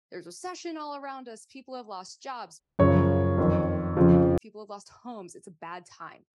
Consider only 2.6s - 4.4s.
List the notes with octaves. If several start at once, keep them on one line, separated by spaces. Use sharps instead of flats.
F#2 C#3 F3 C#5
F2 D#3
F2 C#3 F3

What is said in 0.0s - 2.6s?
There's recession all around us. People have lost jobs.